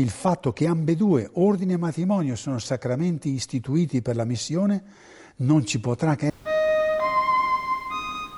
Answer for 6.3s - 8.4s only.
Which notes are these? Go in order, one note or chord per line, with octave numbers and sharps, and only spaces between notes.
D#5
C6
D#6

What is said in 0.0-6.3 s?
il fatto che ambedue, ordine e matrimonio, sono sacramenti istituiti per la missione, non ci potrà che